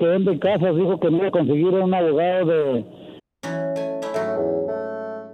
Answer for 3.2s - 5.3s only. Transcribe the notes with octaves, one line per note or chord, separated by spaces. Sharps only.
E3 F#3 C#4
A3 G#5
A3 C#4 E4
G#2 F#3 A3
E2
A3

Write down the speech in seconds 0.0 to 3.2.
vende casas dijo que me iba a conseguir un abogado de,